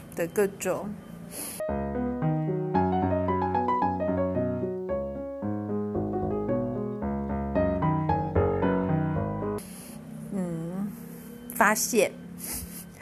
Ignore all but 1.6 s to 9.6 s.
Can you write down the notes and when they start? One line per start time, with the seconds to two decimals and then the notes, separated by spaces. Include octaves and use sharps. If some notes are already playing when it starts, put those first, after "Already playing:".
Already playing: D#5
1.68 C#2
1.95 B3
2.22 D#3
2.48 F#3
2.74 F#2 G#5
2.92 F#5
3.02 F#2
3.10 D#5
3.28 F#3 B5
3.42 G#5
3.55 B3 G#5
3.68 B5
3.82 F#2 G#5
4.00 D#5
4.08 F#2
4.17 C#5
4.35 B2 D#5
4.62 F#3
4.89 C#2 C#5
5.15 C#4
5.42 G#2
5.69 G#3
5.95 G#1 F#4
6.13 F#4
6.22 G#1
6.31 G#4
6.48 B2 C#5
6.75 G#3
7.02 C#2
7.29 C#2
7.55 F#2 D#5
7.82 D#3 B5
8.09 F#1 G#5
8.35 F#1 G#4
8.62 F#2 B4
8.89 D#3
9.15 G#1
9.42 G#3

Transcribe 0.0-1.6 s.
的各种